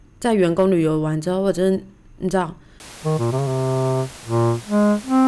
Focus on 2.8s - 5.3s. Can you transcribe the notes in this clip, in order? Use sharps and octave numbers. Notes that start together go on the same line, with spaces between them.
D#3
A#2
C3
C#3
C3
A#2
G#3
C4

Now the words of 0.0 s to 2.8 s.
在员工旅游完之后，或者是你知道